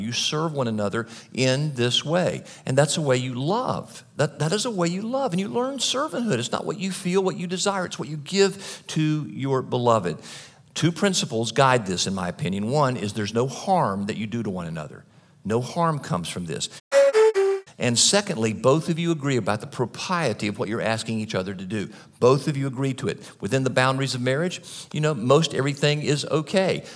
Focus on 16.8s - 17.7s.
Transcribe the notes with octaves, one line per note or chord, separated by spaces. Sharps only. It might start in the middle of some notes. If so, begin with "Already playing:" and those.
C#5
A4
G4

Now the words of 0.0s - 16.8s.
You serve one another in this way. And that's a way you love. That, that is a way you love. And you learn servanthood. It's not what you feel, what you desire, it's what you give to your beloved. Two principles guide this, in my opinion. One is there's no harm that you do to one another. No harm comes from this.